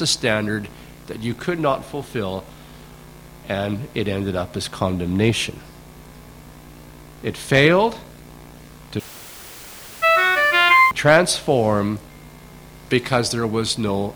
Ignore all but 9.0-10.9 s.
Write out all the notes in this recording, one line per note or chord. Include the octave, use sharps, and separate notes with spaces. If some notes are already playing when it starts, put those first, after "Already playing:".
E5
F#4
D5
F4
C6